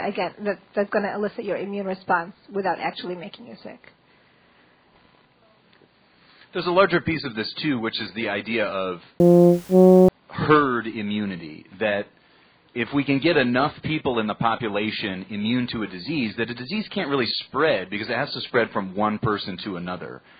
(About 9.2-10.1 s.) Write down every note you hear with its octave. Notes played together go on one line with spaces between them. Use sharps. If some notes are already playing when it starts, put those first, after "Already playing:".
Already playing: F3
F#3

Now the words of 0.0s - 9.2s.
Again, that, that's going to elicit your immune response without actually making you sick. There's a larger piece of this too, which is the idea of